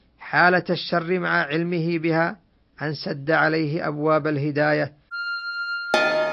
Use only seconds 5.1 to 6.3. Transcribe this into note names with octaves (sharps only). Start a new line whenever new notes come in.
F6
D#3 D#5 A5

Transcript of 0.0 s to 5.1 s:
حالة الشر مع علمه بها أن سد عليه أبواب الهداية